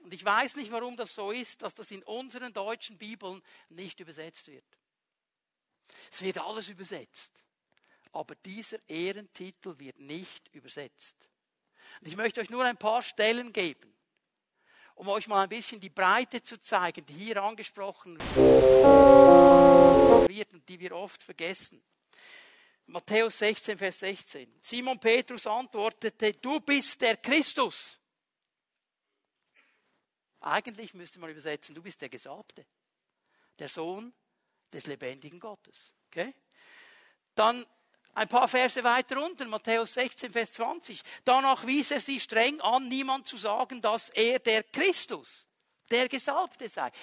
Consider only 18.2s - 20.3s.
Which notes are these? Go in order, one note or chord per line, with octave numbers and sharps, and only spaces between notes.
C2
C3
C2 C#4
C3
F3
F3
C3
F2
A#3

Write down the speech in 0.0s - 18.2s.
und ich weiß nicht, warum das so ist, dass das in unseren deutschen Bibeln nicht übersetzt wird. Es wird alles übersetzt. Aber dieser Ehrentitel wird nicht übersetzt. Und ich möchte euch nur ein paar Stellen geben, um euch mal ein bisschen die Breite zu zeigen, die hier angesprochen